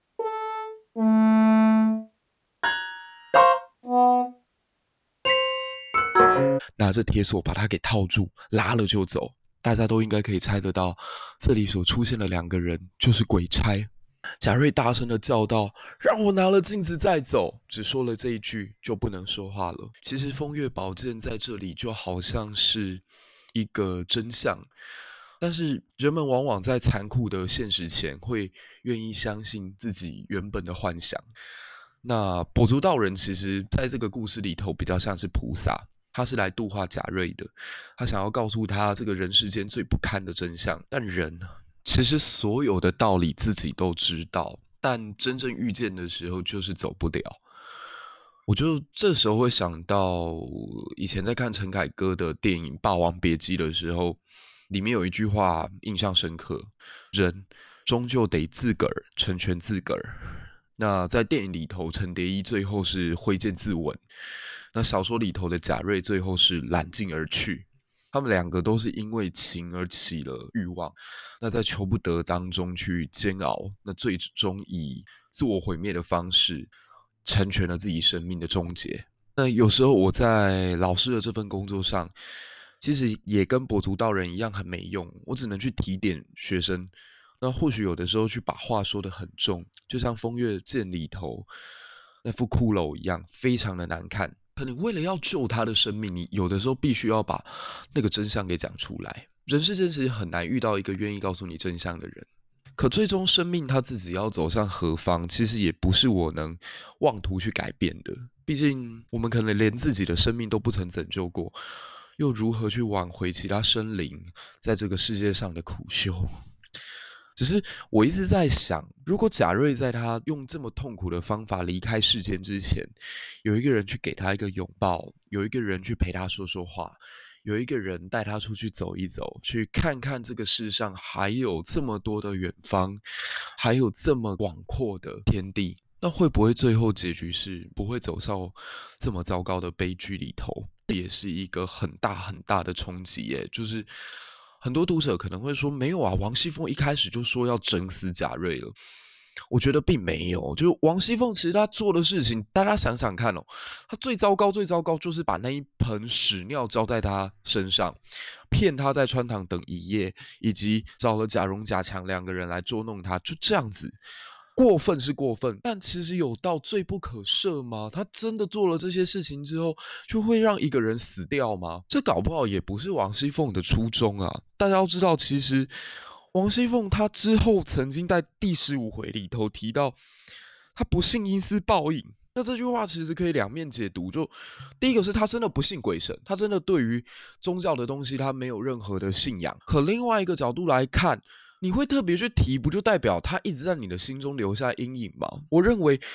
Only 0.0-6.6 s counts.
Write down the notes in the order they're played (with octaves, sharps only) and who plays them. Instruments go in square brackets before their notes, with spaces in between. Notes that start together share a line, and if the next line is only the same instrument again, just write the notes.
[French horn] A4
A3
[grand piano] A#5 F#6 G#6
C5 F5 A#5 C6 C#6
[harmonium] B3
[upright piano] C5 [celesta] B6 C#7 F7
[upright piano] E6 F#6 [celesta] C#7
[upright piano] B1 F#4 [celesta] A#5 E6 G#6
[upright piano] C#3 [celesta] C5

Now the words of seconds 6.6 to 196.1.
拿着铁锁把他给套住，拉了就走。大家都应该可以猜得到，这里所出现的两个人就是鬼差。贾瑞大声的叫道：“让我拿了镜子再走！”只说了这一句，就不能说话了。其实风月宝鉴在这里就好像是一个真相，但是人们往往在残酷的现实前，会愿意相信自己原本的幻想。那跛足道人其实在这个故事里头，比较像是菩萨。他是来度化贾瑞的，他想要告诉他这个人世间最不堪的真相。但人，其实所有的道理自己都知道，但真正遇见的时候就是走不了。我就这时候会想到以前在看陈凯歌的电影《霸王别姬》的时候，里面有一句话印象深刻：人终究得自个儿成全自个儿。那在电影里头，陈蝶衣最后是挥剑自刎；那小说里头的贾瑞最后是揽镜而去。他们两个都是因为情而起了欲望，那在求不得当中去煎熬，那最终以自我毁灭的方式成全了自己生命的终结。那有时候我在老师的这份工作上，其实也跟跛足道人一样很没用，我只能去提点学生。那或许有的时候去把话说得很重，就像《风月剑》里头那副骷髅一样，非常的难看。可你为了要救他的生命，你有的时候必须要把那个真相给讲出来。人世间其实很难遇到一个愿意告诉你真相的人。可最终生命他自己要走向何方，其实也不是我能妄图去改变的。毕竟我们可能连自己的生命都不曾拯救过，又如何去挽回其他生灵在这个世界上的苦修？只是我一直在想，如果贾瑞在他用这么痛苦的方法离开世间之前，有一个人去给他一个拥抱，有一个人去陪他说说话，有一个人带他出去走一走，去看看这个世上还有这么多的远方，还有这么广阔的天地，那会不会最后结局是不会走上这么糟糕的悲剧里头？也是一个很大很大的冲击耶，就是。很多读者可能会说：“没有啊，王熙凤一开始就说要整死贾瑞了。”我觉得并没有，就王熙凤其实她做的事情，大家想想看哦，她最糟糕、最糟糕就是把那一盆屎尿浇在他身上，骗他在穿堂等一夜，以及找了贾蓉、贾强两个人来捉弄他，就这样子。过分是过分，但其实有到罪不可赦吗？他真的做了这些事情之后，就会让一个人死掉吗？这搞不好也不是王熙凤的初衷啊！大家要知道，其实王熙凤她之后曾经在第十五回里头提到，她不信因私报应。那这句话其实可以两面解读，就第一个是她真的不信鬼神，她真的对于宗教的东西她没有任何的信仰。可另外一个角度来看，你会特别去提，不就代表他一直在你的心中留下阴影吗？我认为